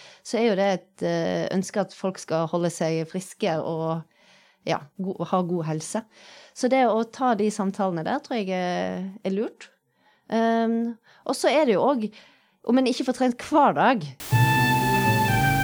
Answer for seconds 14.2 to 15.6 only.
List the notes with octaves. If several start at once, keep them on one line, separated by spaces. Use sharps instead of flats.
C2 A5
B2
G3 A5
A2
F#1 G5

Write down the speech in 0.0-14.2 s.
så, er jo det et uh, ønske at folk skal holde seg friske og ja, go, ha god helse. Så det å ta de samtalene der tror jeg er, er lurt. Um, og så er det jo òg, om en ikke får trent hver dag